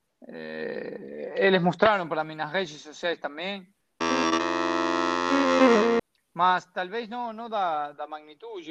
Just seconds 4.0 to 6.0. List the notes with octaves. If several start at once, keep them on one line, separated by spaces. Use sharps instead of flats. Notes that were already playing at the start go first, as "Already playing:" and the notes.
Already playing: E2
C4
E4
E2
F2
C#4
C4
C4
A#3
G#3
A#3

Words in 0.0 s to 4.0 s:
é, eles mostraram para mim nas redes sociais também,